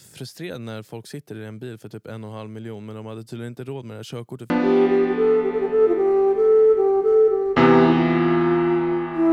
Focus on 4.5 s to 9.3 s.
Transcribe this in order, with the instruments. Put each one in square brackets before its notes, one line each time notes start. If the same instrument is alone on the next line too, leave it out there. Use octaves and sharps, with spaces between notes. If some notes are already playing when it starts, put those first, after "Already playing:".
Already playing: [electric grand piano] F3 B3 D4
[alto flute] G4
G4
G4
A4
G4
A4
G4
A4
F4
G4
A4
G4
A4
G4
[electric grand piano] E2 C3 E3 B3 [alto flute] G4
[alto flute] E4
F4
E4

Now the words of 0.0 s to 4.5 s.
frustrerad när folk sitter i en bil för typ en och en halv miljon men de hade tydligen inte råd med det här körkortet